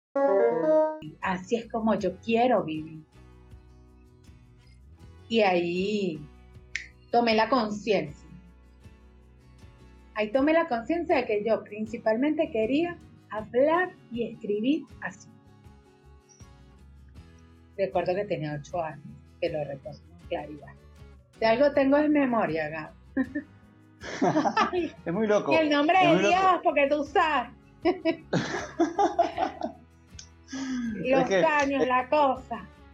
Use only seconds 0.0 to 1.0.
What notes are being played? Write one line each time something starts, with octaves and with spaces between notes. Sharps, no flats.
C#4
G3
A#3
E3
D#4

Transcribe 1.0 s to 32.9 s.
así, es como yo quiero vivir. Y ahí tomé la conciencia. Ahí tomé la conciencia de que yo principalmente quería hablar y escribir así. Recuerdo que tenía ocho años, que lo recuerdo con claridad. Si algo tengo en memoria, Gab. es muy loco. Y el nombre de Dios, porque tú sabes. Los años, la cosa.